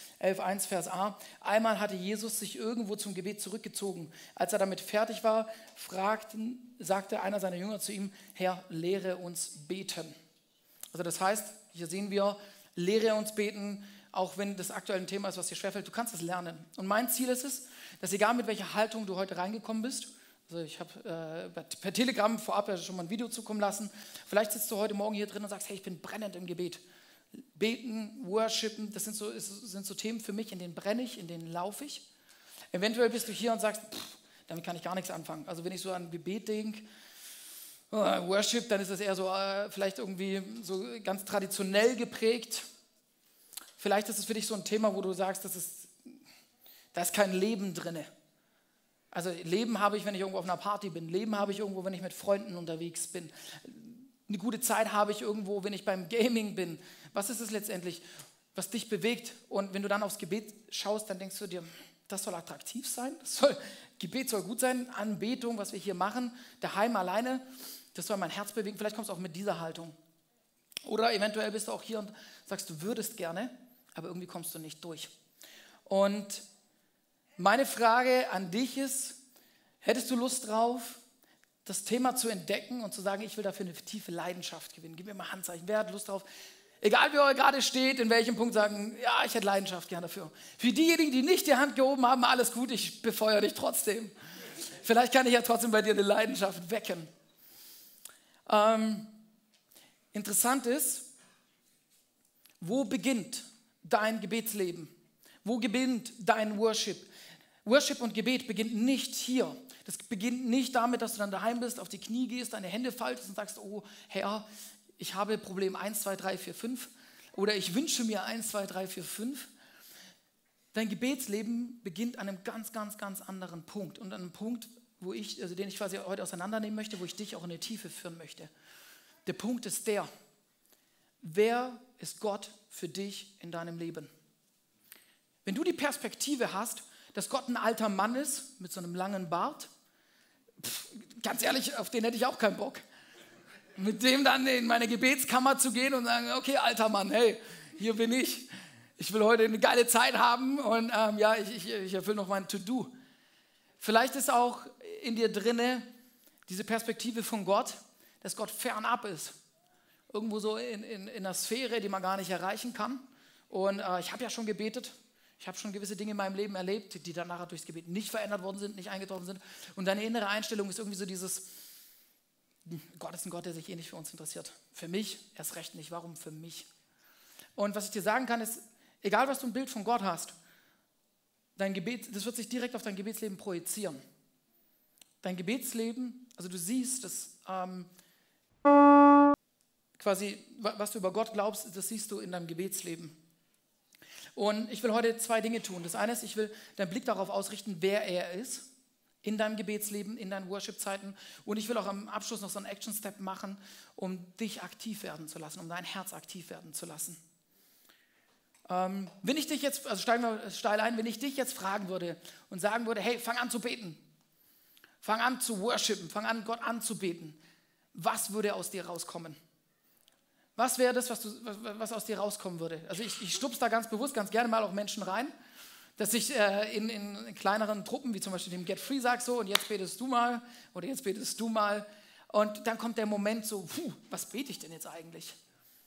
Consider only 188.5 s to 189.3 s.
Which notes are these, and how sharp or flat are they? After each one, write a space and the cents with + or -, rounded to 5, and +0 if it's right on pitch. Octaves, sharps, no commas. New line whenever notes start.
D4 -45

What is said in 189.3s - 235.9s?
quasi, was du über Gott glaubst, das siehst du in deinem Gebetsleben. Und ich will heute zwei Dinge tun. Das eine ist, ich will deinen Blick darauf ausrichten, wer er ist in deinem Gebetsleben, in deinen Worship-Zeiten. Und ich will auch am Abschluss noch so einen Action-Step machen, um dich aktiv werden zu lassen, um dein Herz aktiv werden zu lassen. Ähm, wenn ich dich jetzt, also steigen wir steil ein, wenn ich dich jetzt fragen würde und sagen würde, hey, fang an zu beten, fang an zu worshipen, fang an, Gott anzubeten, was würde aus dir rauskommen? Was wäre das, was, du, was, aus dir rauskommen würde? Also ich, ich stups da ganz bewusst, ganz gerne mal auch Menschen rein, dass ich äh, in, in, kleineren Truppen, wie zum Beispiel dem Get Free, sage so, und jetzt betest du mal, oder jetzt betest du mal. Und dann kommt der Moment so, puh, was bete ich denn jetzt eigentlich?